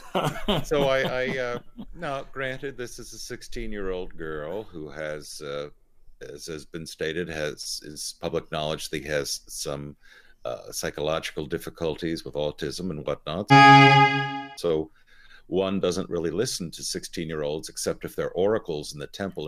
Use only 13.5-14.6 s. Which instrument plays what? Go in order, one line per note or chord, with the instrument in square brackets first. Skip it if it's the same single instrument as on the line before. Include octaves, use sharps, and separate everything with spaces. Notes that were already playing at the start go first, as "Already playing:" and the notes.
Already playing: [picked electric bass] C#3 [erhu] G#4